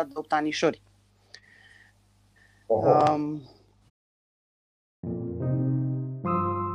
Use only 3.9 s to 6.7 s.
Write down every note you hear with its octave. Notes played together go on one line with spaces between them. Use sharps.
F2 A#2
C3 D#4
G2 F3 C6 D#6 E6